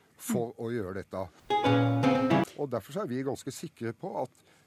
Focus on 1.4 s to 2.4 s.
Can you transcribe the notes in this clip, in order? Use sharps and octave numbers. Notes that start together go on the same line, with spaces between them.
G#4
A#2 C#4 B4
C#3 B3 C4
C4
C#3 E3 G3 E4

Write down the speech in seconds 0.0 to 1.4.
for å gjøre dette.